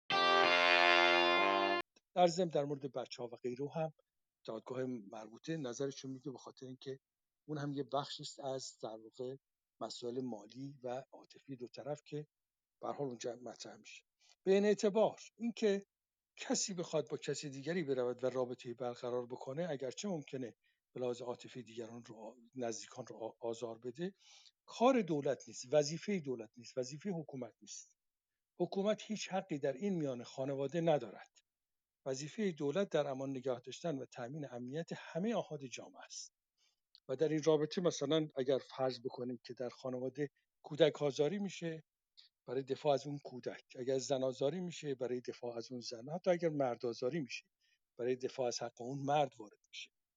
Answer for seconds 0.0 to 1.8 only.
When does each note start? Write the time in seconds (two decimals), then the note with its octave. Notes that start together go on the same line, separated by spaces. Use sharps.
0.12 F2 G4
0.44 F4
1.39 G2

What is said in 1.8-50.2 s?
در ضمن در مورد بچه ها و غیره هم دادگاه مربوطه نظرشون میگه به خاطر اینکه اون هم یه بخشی است از در واقع مسائل مالی و عاطفی دو طرف که به حال اونجا مطرح میشه. به این اعتبار اینکه کسی بخواد با کسی دیگری برود و رابطه برقرار بکنه اگرچه ممکنه به لحاظ عاطفی دیگران رو نزدیکان رو آزار بده. کار دولت نیست وظیفه دولت نیست وظیفه حکومت نیست. حکومت هیچ حقی در این میان خانواده ندارد. وظیفه دولت در امان نگاه داشتن و تامین امنیت همه آهاد جامعه است. و در این رابطه مثلا اگر فرض بکنیم که در خانواده کودک آزاری میشه برای دفاع از اون کودک. اگر زن آزاری میشه برای دفاع از اون زن. حتی اگر مرد آزاری میشه برای دفاع از حق اون مرد وارد میشه.